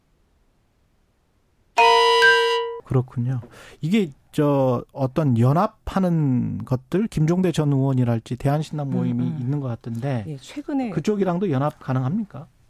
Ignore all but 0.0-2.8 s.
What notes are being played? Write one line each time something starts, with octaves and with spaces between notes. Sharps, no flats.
A#4 F5 A#5 B5 D#7
G6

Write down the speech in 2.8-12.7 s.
그렇군요. 이게 저 어떤 연합하는 것들 김종대 전 의원이랄지 대한신당 모임이 음, 음. 있는 것 같은데 예, 최근에 그쪽이랑도 연합 가능합니까?